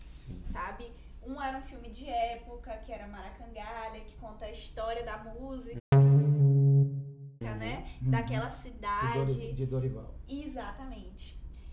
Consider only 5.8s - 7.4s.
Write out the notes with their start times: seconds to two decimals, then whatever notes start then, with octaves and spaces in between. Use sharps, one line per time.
5.92 C#3
6.16 D3
6.40 C#3